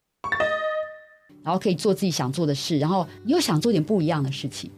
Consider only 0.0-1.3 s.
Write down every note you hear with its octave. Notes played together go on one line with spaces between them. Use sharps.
C#6
A6
D#5